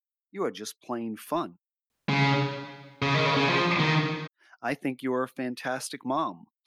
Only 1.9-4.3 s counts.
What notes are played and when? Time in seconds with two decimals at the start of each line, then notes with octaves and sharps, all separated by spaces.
2.09 C#3
3.02 C#3
3.14 D#3
3.26 C#3
3.37 C#3
3.49 F3
3.79 D#3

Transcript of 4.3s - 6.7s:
I think you are a fantastic mom.